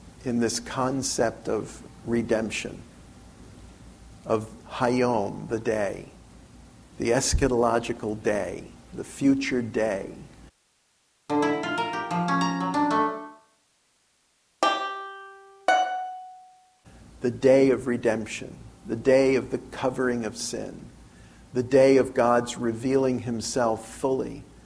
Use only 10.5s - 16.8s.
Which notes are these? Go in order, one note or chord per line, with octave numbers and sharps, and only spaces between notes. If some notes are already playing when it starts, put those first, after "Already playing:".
D3
E4
F4
A#4
G4
F3
C#4
A#5
F#3
D4
A3
G4
F#5